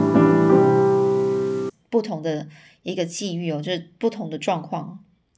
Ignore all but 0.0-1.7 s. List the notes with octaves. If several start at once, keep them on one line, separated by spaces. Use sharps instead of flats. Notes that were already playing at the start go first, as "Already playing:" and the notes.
Already playing: A2 E3 G3 D4
A2 E3 G3 D4
C3 G3 C4 G4